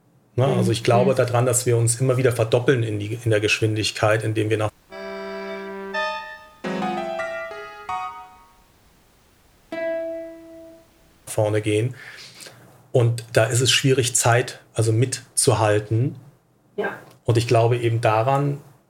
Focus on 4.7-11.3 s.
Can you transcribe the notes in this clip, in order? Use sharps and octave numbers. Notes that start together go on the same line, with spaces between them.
G3 E4
D#5 A5
E3 F#3 G#3 C4
F4 F#5 G#5 D#6
E5 G5
E5 D6 F6 A#6 B6
G#4
F#5 A#5 C#6 D#6
E4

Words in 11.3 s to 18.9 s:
vorne gehen. Und da ist es schwierig, Zeit also mitzuhalten. Ja. Und ich glaube eben daran,